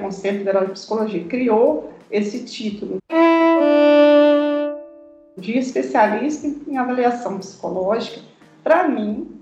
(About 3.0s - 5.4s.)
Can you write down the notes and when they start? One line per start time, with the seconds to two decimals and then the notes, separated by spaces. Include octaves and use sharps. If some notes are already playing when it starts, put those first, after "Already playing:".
3.12 E4
3.59 D4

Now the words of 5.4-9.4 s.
de especialista em avaliação psicológica, para mim,